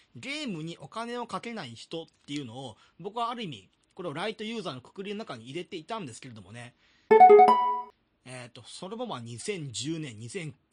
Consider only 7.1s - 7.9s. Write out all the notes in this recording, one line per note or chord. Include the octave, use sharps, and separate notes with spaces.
A4
F#5
G#4
F#5
B5